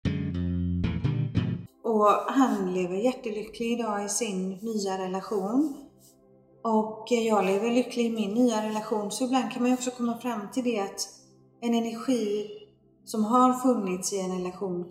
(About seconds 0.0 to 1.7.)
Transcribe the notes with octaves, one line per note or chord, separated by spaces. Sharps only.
F#2 D3 G#3
F2
A#1 E2 E3 A3
A#2 D3 D#3 G3
G#2 B2 D3 F3